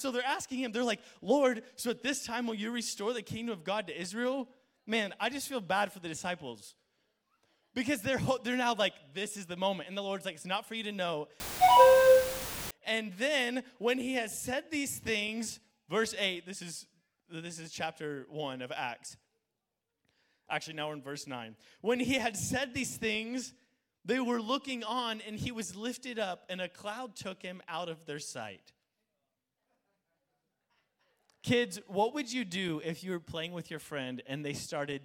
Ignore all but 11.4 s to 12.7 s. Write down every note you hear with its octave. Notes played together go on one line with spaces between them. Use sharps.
F#5
B5
C5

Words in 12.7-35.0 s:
And then when he has said these things, verse 8, this is, this is chapter 1 of Acts. Actually, now we're in verse 9. When he had said these things, they were looking on, and he was lifted up, and a cloud took him out of their sight. Kids, what would you do if you were playing with your friend and they started